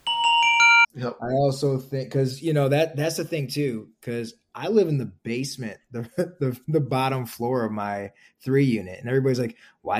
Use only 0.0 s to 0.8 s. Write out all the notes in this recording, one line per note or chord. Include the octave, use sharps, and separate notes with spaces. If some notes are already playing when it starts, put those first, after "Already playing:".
A#5 F#7
A#5 F7
A#5 D7
F6 D7